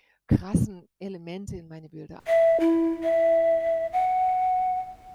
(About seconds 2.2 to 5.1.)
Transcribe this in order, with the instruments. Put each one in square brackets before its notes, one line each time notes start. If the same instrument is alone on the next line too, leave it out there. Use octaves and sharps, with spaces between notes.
[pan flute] E5
E4
E5
F#5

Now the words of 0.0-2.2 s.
krassen Elemente in meine Bilder.